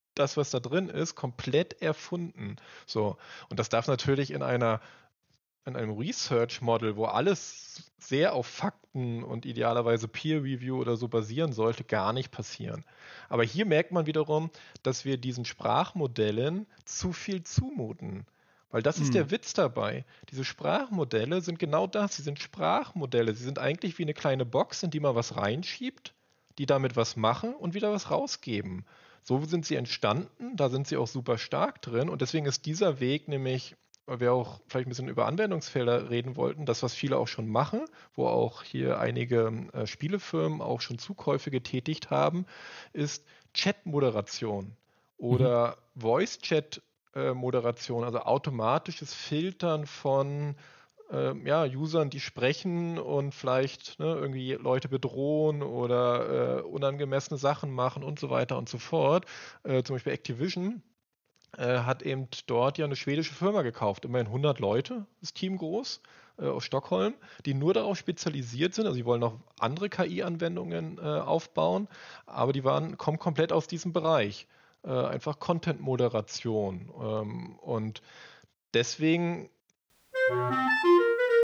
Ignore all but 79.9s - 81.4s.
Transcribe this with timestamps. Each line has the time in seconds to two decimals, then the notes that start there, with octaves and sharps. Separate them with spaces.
80.14 C5
80.29 B2
80.50 C4
80.68 A5
80.84 F4
80.98 A#4
81.17 B4
81.29 A#4